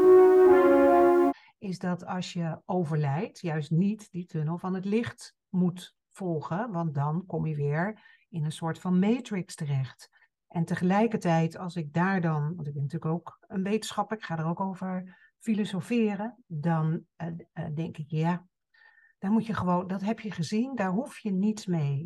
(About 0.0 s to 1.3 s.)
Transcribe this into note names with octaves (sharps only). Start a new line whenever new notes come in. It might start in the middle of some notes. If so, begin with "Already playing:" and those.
Already playing: D#4 F#4
D#4
C#4 F4